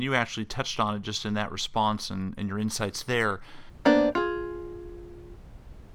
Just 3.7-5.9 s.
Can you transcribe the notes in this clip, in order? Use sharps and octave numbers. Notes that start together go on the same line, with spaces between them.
A#3 B3 D4 C5 D5
F4 G#4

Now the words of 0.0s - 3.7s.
You actually touched on it just in that response and, and your insights there.